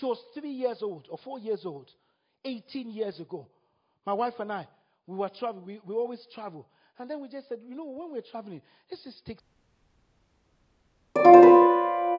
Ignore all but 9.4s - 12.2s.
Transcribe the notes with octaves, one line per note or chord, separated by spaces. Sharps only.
D5
F4
C5
B4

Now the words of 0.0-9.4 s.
was three years old or four years old. 18 years ago. My wife and I, we were traveling. We, we always travel. And then we just said, you know, when we're traveling, let's just take